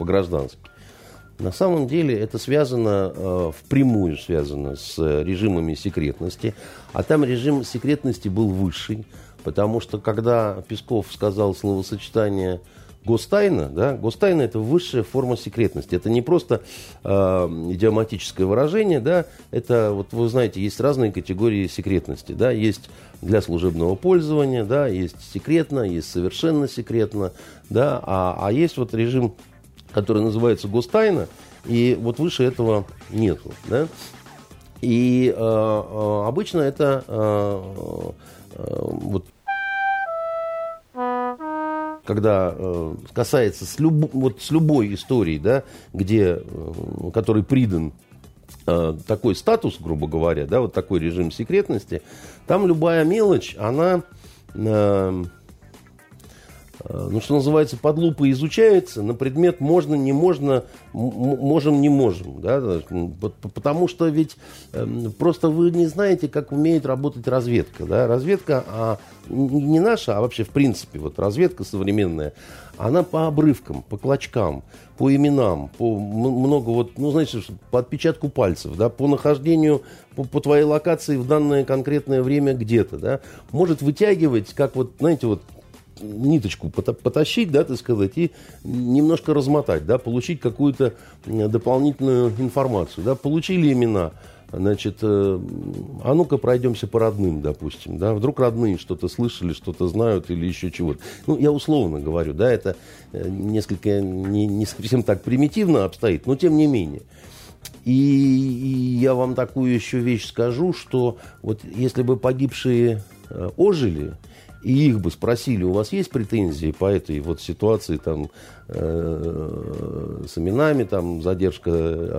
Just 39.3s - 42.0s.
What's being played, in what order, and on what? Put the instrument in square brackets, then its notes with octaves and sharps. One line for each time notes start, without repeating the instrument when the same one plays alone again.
[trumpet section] G5
E5
B3
D#4